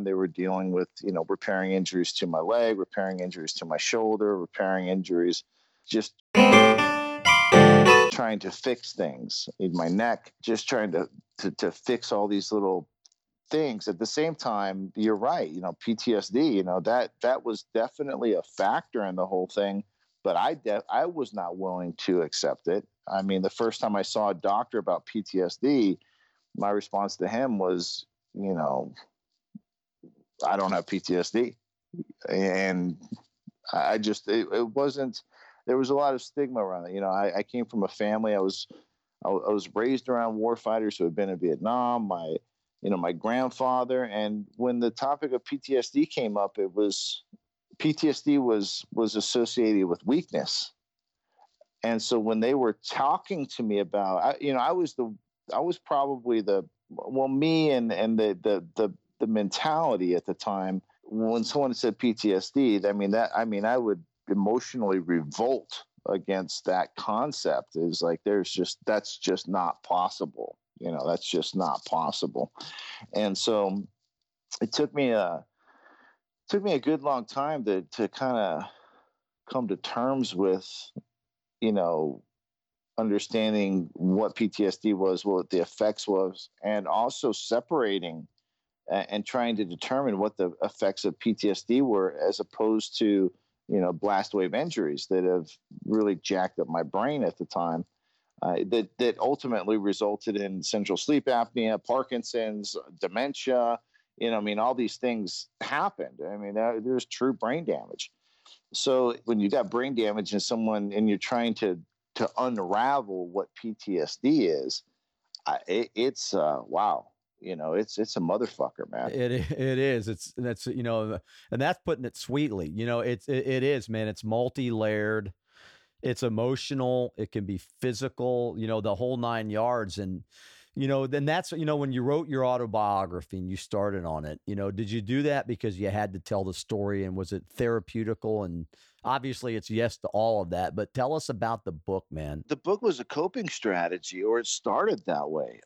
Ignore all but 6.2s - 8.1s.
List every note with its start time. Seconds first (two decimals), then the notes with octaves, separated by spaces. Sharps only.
6.35 G#3 B3 C4
6.52 A2 G4 C6 D6
6.78 D4
7.25 F5 B5 C6 D6
7.52 G#2 D3 F3 G4
7.86 F#4 A4 B4 A5 D#6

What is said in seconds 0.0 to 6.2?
they were dealing with, you know, repairing injuries to my leg, repairing injuries to my shoulder, repairing injuries, just